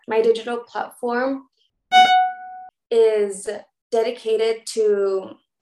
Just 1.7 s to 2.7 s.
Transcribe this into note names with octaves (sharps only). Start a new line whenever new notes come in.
F#5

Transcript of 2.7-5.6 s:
is dedicated to